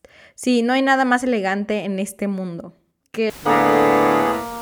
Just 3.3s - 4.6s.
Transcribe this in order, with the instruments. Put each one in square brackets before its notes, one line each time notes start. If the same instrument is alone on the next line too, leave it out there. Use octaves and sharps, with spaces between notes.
[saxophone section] A2 B3 [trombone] D3 [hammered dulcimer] A#3 [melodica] G#4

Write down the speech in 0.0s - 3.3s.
Sí, no hay nada más elegante en este mundo que